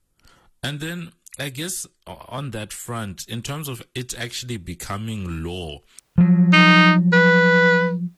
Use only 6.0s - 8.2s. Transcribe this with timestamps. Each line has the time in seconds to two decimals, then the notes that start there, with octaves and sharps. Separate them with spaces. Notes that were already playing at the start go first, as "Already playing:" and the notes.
6.18 F3 F#3
6.53 D#4
7.13 B4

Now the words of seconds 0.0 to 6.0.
And then I guess on that front, in terms of it actually becoming law,